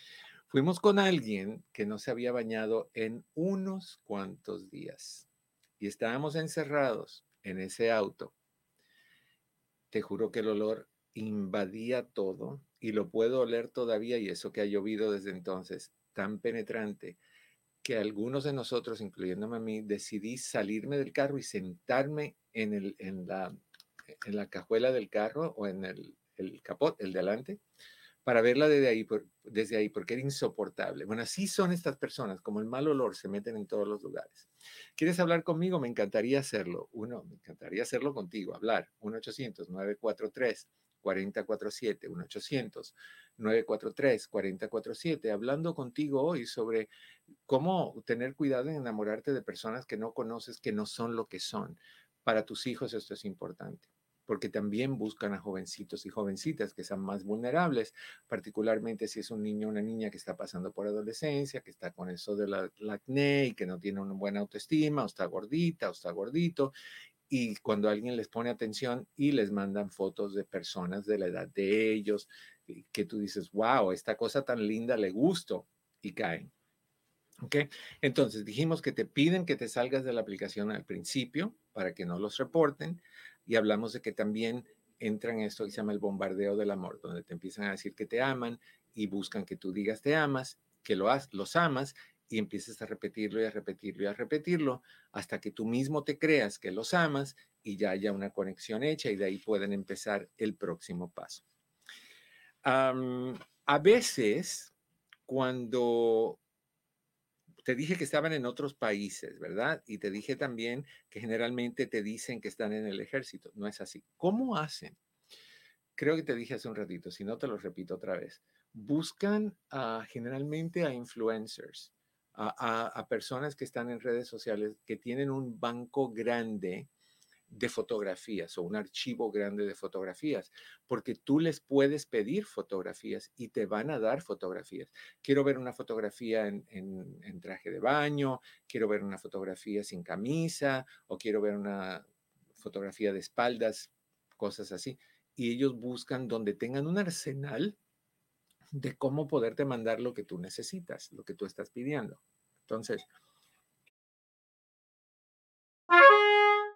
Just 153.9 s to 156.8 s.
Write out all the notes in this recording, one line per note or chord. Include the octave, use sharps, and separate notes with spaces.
F4
C#5
G#4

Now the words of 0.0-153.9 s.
fuimos con alguien que no se había bañado en unos cuantos días y estábamos encerrados en ese auto. Te juro que el olor invadía todo y lo puedo oler todavía y eso que ha llovido desde entonces, tan penetrante que algunos de nosotros, incluyéndome a mí, decidí salirme del carro y sentarme en, el, en, la, en la cajuela del carro o en el, el capot, el delante, para verla desde ahí, desde ahí, porque era insoportable. Bueno, así son estas personas, como el mal olor, se meten en todos los lugares. ¿Quieres hablar conmigo? Me encantaría hacerlo. Uno, me encantaría hacerlo contigo, hablar. 1-800-943. 4047, 1-800-943-4047, hablando contigo hoy sobre cómo tener cuidado en enamorarte de personas que no conoces, que no son lo que son. Para tus hijos esto es importante porque también buscan a jovencitos y jovencitas que sean más vulnerables, particularmente si es un niño o una niña que está pasando por adolescencia, que está con eso de la, acné y que no tiene una buena autoestima, o está gordita, o está gordito, y cuando alguien les pone atención y les mandan fotos de personas de la edad de ellos, que tú dices, wow, esta cosa tan linda le gusto y caen. ¿Ok? Entonces dijimos que te piden que te salgas de la aplicación al principio para que no los reporten y hablamos de que también entran esto que se llama el bombardeo del amor, donde te empiezan a decir que te aman y buscan que tú digas te amas, que lo has, los amas y empiezas a repetirlo y a repetirlo y a repetirlo hasta que tú mismo te creas que los amas y ya haya una conexión hecha y de ahí pueden empezar el próximo paso. a veces, cuando te dije que estaban en otros países, ¿verdad? Y te dije también que generalmente te dicen que están en el ejército. No es así. ¿Cómo hacen? Creo que te dije hace un ratito, si no te lo repito otra vez. Buscan generalmente a influencers a, personas que están en redes sociales que tienen un banco grande de fotografías o un archivo grande de fotografías, porque tú les puedes pedir fotografías y te van a dar fotografías. Quiero ver una fotografía en, en, traje de baño, quiero ver una fotografía sin camisa o quiero ver una fotografía de espaldas, cosas así. Y ellos buscan donde tengan un arsenal de cómo poderte mandar lo que tú necesitas, lo que tú estás pidiendo. Entonces,